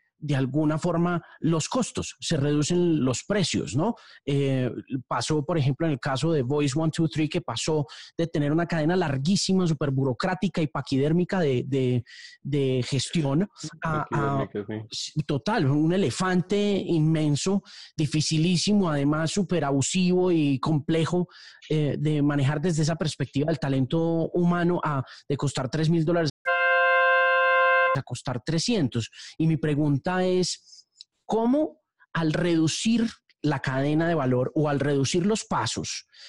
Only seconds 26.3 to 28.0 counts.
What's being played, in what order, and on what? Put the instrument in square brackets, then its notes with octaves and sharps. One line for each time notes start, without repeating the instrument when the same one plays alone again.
[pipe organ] C5 F5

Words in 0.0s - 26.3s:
de alguna forma los costos, se reducen los precios, ¿no? Eh, pasó, por ejemplo, en el caso de Voice 123, que pasó de tener una cadena larguísima, súper burocrática y paquidérmica de, gestión a, total, un elefante inmenso, dificilísimo, además súper abusivo y complejo eh, de manejar desde esa perspectiva el talento humano a de costar 3 mil dólares